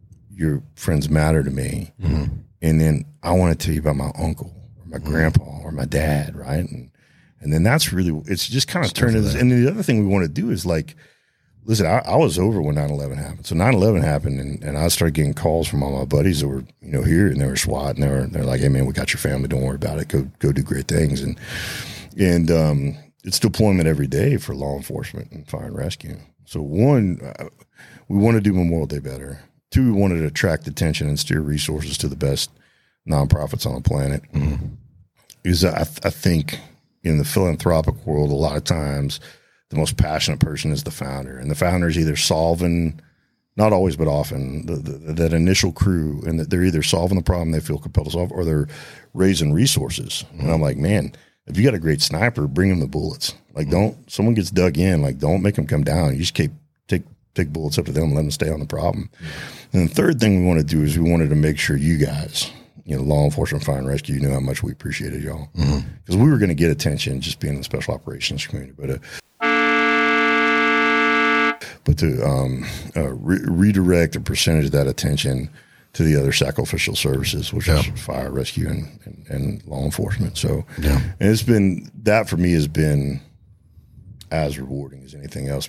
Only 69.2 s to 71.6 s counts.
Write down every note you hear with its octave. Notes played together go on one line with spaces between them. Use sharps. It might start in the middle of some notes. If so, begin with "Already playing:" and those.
A#3 D4 A4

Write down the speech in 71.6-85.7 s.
but to um, uh, re- redirect a percentage of that attention to the other sacrificial services, which is fire, rescue, and, and, and law enforcement. So, Yeah. and it's been that for me has been as rewarding as anything else.